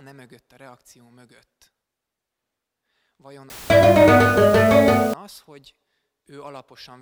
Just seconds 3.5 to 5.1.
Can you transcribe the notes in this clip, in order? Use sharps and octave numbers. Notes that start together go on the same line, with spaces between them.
E4
F4
D#4
B3
B3
G#3
A3
C#4
B3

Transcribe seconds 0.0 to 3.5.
nem mögött a reakció mögött? Vajon